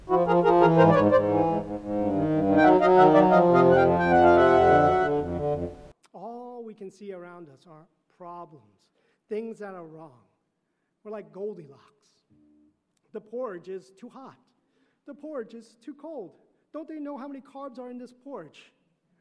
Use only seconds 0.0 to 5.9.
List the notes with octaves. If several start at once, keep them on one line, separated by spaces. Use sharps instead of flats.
F3 E4 F#4
F3 G#4 A#4
F3 G#4 A#4
E3 G#4 A#4
G#2 A#4 C5
D5
G#2 B4 C#5
G#2 C5 D5
E3
G#2
G#2
G#2
G2
D#3
G2
D#3
G5
F#3 E5 F#5
F#3 D#5 F5
D#3 E5 F#5
F#3 D5 E5
F3 D#5 F5
C3
D#5 F5
F2
F#5
F5 G5
F3
F2 G5
F3 F#5
F5
C3 E5 F#5
F2
D3
F#3
D3
F2
D3
F2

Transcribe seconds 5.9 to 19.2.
all we can see around us are problems, things that are wrong. We're like Goldilocks. The porridge is too hot, the porridge is too cold. Don't they know how many carbs are in this porridge?